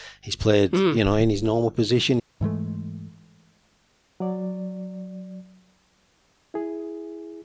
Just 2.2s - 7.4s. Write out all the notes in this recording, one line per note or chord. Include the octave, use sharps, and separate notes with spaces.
G#2 E3 G#3 A3
F#3 D5
E4 G#4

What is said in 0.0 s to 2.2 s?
He's played, Mm. you know, in his normal position.